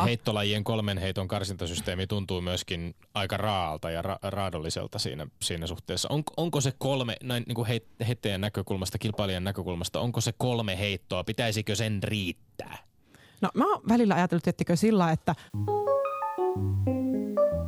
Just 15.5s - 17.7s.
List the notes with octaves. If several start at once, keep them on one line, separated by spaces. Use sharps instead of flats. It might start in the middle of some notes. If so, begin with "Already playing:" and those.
G#2
G#4
C#5
D#6
A5
F#4
G2
C4
G#3
D5
E2